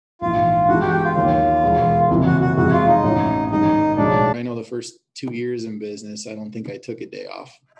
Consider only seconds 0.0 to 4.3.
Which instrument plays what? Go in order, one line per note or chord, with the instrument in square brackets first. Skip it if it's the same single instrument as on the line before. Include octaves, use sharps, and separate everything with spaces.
[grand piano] A#1 G#2 E3 [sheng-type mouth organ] F4
[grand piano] G2 E3 G#3 B3 [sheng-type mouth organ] F#4
[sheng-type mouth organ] G4
F#4
G4
F4
[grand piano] D#2 D#3 F#3
E1 E2 B2 G#3 B3
F#1 F2 C3 E3
[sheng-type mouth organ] F#4
F#4
[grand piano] F2 C3 E3 G#3 [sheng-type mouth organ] F#4
[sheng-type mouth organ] F4
D#4
[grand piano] A1 A2 E3
[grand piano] G#2 D#3 G3 [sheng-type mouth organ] D#4
[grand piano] B1 A2 F3 G#3 C#4 [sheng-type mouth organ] D4